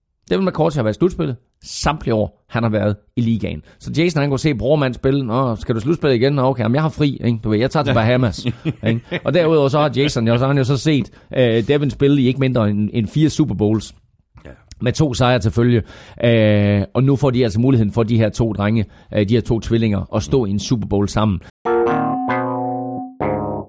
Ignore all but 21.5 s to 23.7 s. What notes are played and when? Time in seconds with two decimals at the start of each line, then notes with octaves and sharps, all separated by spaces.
21.65 A#3 F4 A4 A#4 F#5
21.86 A#2 D#3 C4 F#5
22.28 B2 B3 C5
23.21 D2 G#2